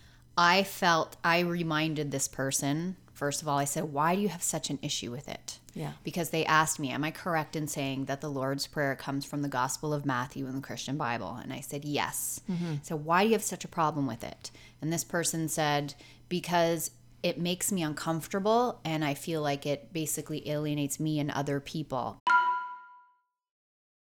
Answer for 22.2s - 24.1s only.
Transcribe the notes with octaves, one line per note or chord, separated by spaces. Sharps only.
B5 F6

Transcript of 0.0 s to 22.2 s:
I felt I reminded this person. First of all, I said, "Why do you have such an issue with it?" Yeah. Because they asked me, "Am I correct in saying that the Lord's Prayer comes from the Gospel of Matthew in the Christian Bible?" And I said, "Yes." So why do you have such a problem with it? And this person said, "Because it makes me uncomfortable and I feel like it basically alienates me and other people